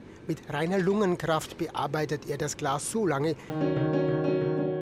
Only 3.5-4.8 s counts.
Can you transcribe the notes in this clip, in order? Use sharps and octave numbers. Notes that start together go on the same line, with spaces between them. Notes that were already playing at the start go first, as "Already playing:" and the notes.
Already playing: D#3
F#3 C#4
D#3
F#3 C#4
D#3
F#3 C#4
D#3
F#3 C#4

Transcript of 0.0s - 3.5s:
Mit reiner Lungenkraft bearbeitet er das Glas so lange,